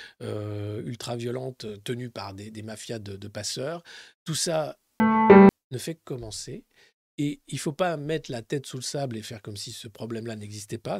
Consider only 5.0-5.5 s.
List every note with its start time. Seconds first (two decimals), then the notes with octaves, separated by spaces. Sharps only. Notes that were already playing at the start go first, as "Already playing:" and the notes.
Already playing: A3
5.30 G3